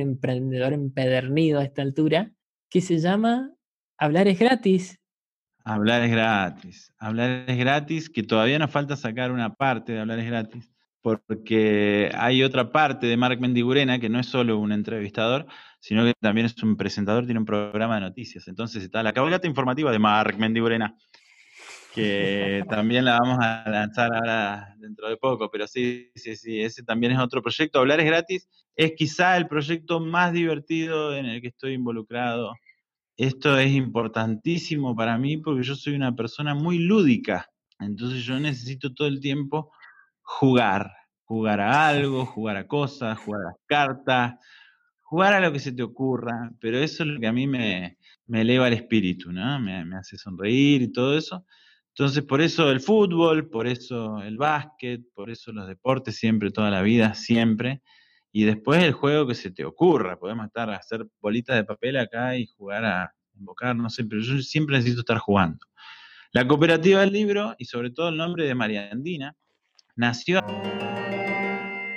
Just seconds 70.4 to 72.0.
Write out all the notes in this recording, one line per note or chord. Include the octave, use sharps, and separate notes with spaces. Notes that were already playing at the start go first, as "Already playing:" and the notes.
Already playing: G#2
G3 F7
A#3
A#2 E7
G3 A#6
G3 C7
G3 C7
A#3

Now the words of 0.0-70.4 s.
emprendedor empedernido a esta altura, que se llama Hablar es gratis. Hablar es gratis. Hablar es gratis, que todavía nos falta sacar una parte de Hablar es gratis, porque hay otra parte de Marc Mendigurena que no es solo un entrevistador, sino que también es un presentador, tiene un programa de noticias. Entonces está la cabalgata informativa de Marc Mendigurena, que también la vamos a lanzar ahora dentro de poco, pero sí, sí, sí, ese también es otro proyecto. Hablar es gratis es quizá el proyecto más divertido en el que estoy involucrado esto es importantísimo para mí porque yo soy una persona muy lúdica. Entonces yo necesito todo el tiempo jugar, jugar a algo, jugar a cosas, jugar a las cartas, jugar a lo que se te ocurra, pero eso es lo que a mí me, eleva el espíritu, ¿no? Me, me, hace sonreír y todo eso. Entonces, por eso el fútbol, por eso el básquet, por eso los deportes siempre, toda la vida, siempre. Y después el juego que se te ocurra. Podemos estar a hacer bolitas de papel acá y jugar a invocar, no sé, pero yo siempre necesito estar jugando. La cooperativa del libro, y sobre todo el nombre de María Andina, nació